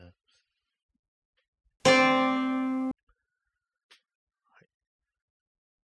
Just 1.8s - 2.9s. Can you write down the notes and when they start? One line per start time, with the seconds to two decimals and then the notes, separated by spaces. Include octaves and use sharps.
1.85 C4 C5 D5